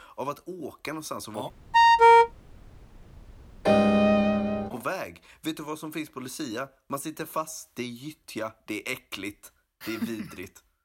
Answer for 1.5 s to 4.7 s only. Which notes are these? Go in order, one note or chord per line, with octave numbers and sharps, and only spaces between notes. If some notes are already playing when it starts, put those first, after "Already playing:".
A#5
A#4
C#2 G#2 G3 D#5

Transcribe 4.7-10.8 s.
på väg. Vet du vad som finns på Lucia? Man sitter fast, det är gyttja, det är äckligt, det är vidrigt.